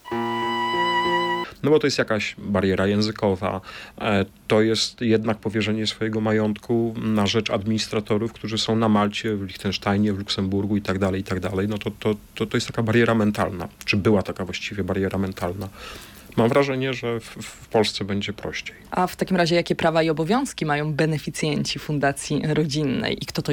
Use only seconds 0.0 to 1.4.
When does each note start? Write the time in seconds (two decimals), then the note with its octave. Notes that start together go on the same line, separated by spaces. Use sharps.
0.11 A#2 B5
0.42 A#2
0.73 F3
1.05 F3